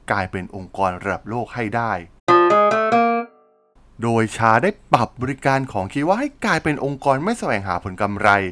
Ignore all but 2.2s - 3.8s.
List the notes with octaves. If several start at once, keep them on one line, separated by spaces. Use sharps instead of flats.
F3
G#3
A3
A#3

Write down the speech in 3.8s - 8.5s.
โดยชาได้ปรับบริการของคีว่าให้กลายเป็นองค์กรไม่แสวงหาผลกำไร